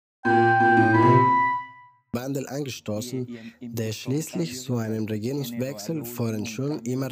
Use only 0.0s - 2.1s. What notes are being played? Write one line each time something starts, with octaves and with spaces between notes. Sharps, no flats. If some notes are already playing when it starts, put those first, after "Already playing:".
A#2 G5
A#2
A2
A#2 B5
C3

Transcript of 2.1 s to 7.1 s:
Wandel angestoßen, der schließlich zu einem Regierungswechsel vor den schon immer